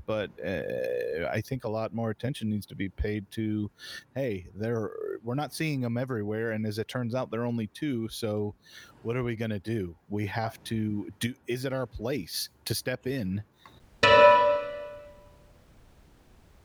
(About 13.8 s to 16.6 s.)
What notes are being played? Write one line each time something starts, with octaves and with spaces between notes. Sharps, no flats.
B4 D5 E5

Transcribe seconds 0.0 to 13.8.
But uh, I think a lot more attention needs to be paid to, hey, they're, we're not seeing them everywhere. And as it turns out, they're only two. So what are we going to do? We have to do, is it our place to step in?